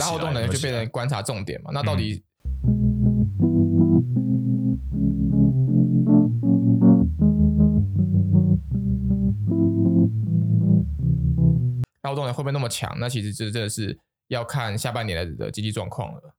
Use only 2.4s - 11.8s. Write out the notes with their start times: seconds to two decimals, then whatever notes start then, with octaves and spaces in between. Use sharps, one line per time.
2.45 C2
2.64 B2 G#3
2.83 C2
3.03 B2 G#3
3.21 G2
3.40 E3 G3 B3 E4
3.59 G2
3.78 E3 G3 B3 E4
3.97 B2
4.16 G#3 C4
4.35 B2
4.54 G#3 C4
4.73 C2
4.92 C3 E3 G#3 C#4
5.11 C2
5.30 C3 E3 G#3 C#4
5.48 C3
5.68 F3 A3 D4
5.86 C3
6.06 F3 A3 D4
6.24 A#2
6.43 F#3 A#3 C#4
6.63 A#2
6.82 F#3 A#3 C#4
7.00 D#2
7.19 D#3 G#3
7.39 D#2
7.58 D#3 G#3
7.77 G2
7.96 D#3 F#3
8.15 G2
8.33 D#3 F#3
8.53 C#2
8.71 B2 G3
8.90 C#2
9.10 B2 G3
9.28 G#2
9.47 F3 A3 C4 E4
9.66 G#2
9.85 F3 A3 C4 E4
10.04 A2
10.23 E3 G3
10.42 A2
10.61 E3 G3
10.80 D2
10.99 C3 E3
11.18 D2
11.38 C3 E3
11.56 B2